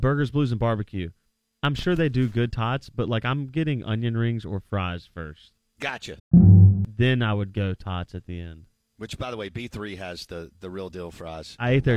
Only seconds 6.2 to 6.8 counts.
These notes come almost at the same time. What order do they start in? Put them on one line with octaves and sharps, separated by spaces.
F3 A3 G3 G2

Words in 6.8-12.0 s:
Then I would go tots at the end. Which, by the way, B3 has the, the real deal fries. I ate there